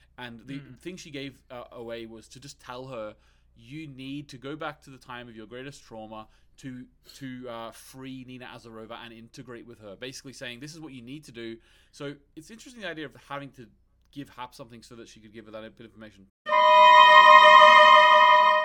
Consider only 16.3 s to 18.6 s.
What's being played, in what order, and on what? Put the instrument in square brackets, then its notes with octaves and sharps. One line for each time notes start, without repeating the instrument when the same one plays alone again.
[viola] D#5 [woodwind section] B5 C6